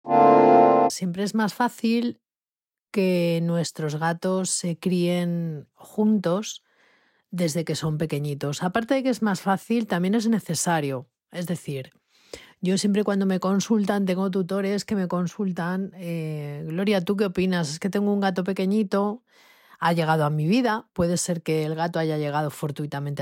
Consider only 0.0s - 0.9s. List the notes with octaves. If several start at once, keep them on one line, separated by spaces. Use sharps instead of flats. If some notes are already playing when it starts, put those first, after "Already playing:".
A2 D3 A#3 C4 D4 F4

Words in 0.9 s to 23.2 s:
siempre es más fácil que nuestros gatos se críen juntos desde que son pequeñitos. Aparte de que es más fácil, también es necesario. Es decir, yo siempre cuando me consultan, tengo tutores que me consultan, eh, Gloria, ¿tú qué opinas? Es que tengo un gato pequeñito, ha llegado a mi vida, puede ser que el gato haya llegado fortuitamente